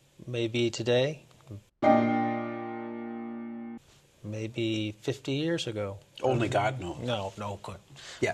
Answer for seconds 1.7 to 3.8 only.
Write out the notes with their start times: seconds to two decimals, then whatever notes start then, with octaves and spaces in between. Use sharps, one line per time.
1.82 A#2 D4 D5 D#5 G5 C7